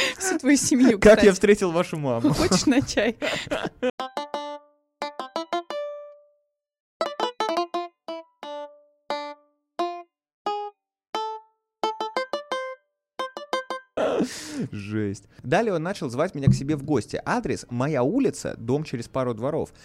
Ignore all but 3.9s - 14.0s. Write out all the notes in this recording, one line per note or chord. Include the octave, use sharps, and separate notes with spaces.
C4
D4
D4
D4
C4
E4
F4
D5
E5
D5
A4
B4
A4
E4
F4
F4
E4
D4
D4
F4
G#4
A4
A4
A4
C5
D5
C5
C5
D5
C5
C5